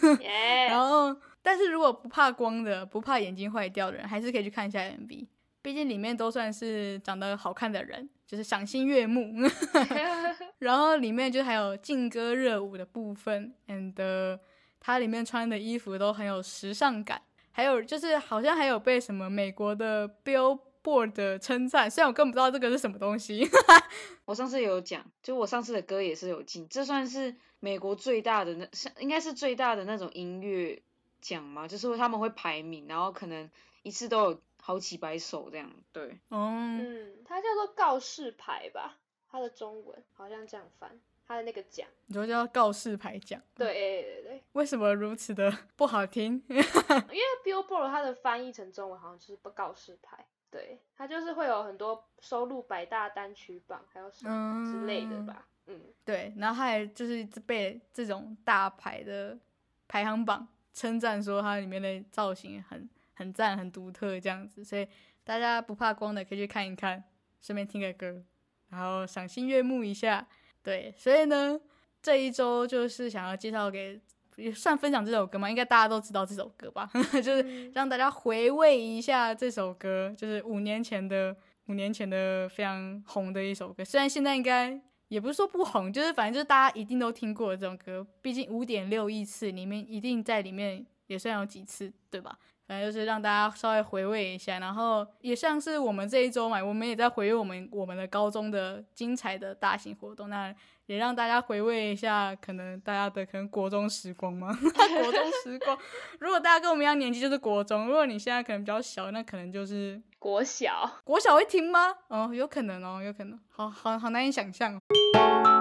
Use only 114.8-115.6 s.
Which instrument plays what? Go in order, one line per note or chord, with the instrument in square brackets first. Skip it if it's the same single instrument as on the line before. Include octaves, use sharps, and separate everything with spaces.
[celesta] G#4 G7
[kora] A3 C#4 F#4
[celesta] E6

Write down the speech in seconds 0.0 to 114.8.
耶，然后，但是如果不怕光的、不怕眼睛坏掉的人，还是可以去看一下 MV，毕竟里面都算是长得好看的人，就是赏心悦目。然后里面就还有劲歌热舞的部分，and 它里面穿的衣服都很有时尚感，还有就是好像还有被什么美国的 Billboard 的称赞，虽然我根本不知道这个是什么东西。我上次有讲，就我上次的歌也是有进，这算是美国最大的那，是应该是最大的那种音乐奖嘛，就是他们会排名，然后可能一次都有好几百首这样，对，嗯，嗯，它叫做告示牌吧，它的中文好像这样翻，它的那个奖，你说叫告示牌奖，对对对对，为什么如此的不好听？因为 Billboard 它的翻译成中文好像就是不告示牌，对，它就是会有很多收录百大单曲榜，还有什么之类的吧，嗯，对，然后它还就是被这种大牌的 排行榜称赞说它里面的造型很很赞、很独特这样子，所以大家不怕光的可以去看一看，顺便听个歌，然后赏心悦目一下。对，所以呢，这一周就是想要介绍给。也算分享这首歌嘛，应该大家都知道这首歌吧？就是让大家回味一下这首歌，就是五年前的五年前的非常红的一首歌。虽然现在应该也不是说不红，就是反正就是大家一定都听过这种歌，毕竟五点六亿次里面一定在里面也算有几次，对吧？反正就是让大家稍微回味一下，然后也像是我们这一周嘛，我们也在回味我们我们的高中的精彩的大型活动，那也让大家回味一下，可能大家的可能国中时光嘛？国中时光，如果大家跟我们一样年纪，就是国中；如果你现在可能比较小，那可能就是国小，国小会听吗？哦，有可能哦，有可能，好好好难以想象。